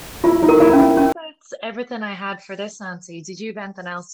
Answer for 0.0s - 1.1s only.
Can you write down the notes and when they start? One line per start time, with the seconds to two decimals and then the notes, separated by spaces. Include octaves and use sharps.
0.24 E4 F4
0.42 D#4
0.49 A#4
0.60 E4
0.73 C#4
0.79 E4
0.97 C#4